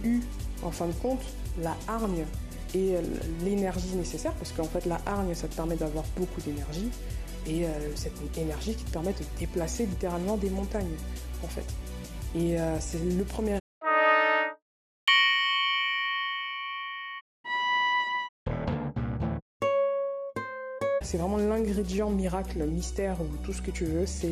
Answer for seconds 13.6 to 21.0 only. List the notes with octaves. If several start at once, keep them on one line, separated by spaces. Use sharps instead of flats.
D4 D#4 A4 D#5
C#6 A#6 C#7 D7 F#7 G7
B5
D#1 A2
C#2 D3 A#3
C2 G2 A#2
D2 A2 E3 A3
C#5
C5
C#5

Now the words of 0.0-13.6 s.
eu, en fin de compte, la hargne et euh, l'énergie nécessaire, parce qu'en fait la hargne, ça te permet d'avoir beaucoup d'énergie, et euh, cette énergie qui te permet de déplacer littéralement des montagnes, en fait. Et c'est le premier,